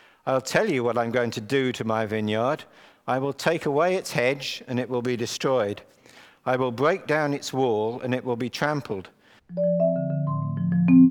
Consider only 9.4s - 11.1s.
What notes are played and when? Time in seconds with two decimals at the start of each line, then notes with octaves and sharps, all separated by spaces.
9.49 F3
9.57 D5
9.64 F3
9.80 C4 E5
9.96 D3
10.10 D3
10.27 A2 C6
10.42 A3
10.57 F3
10.72 F3
10.88 C4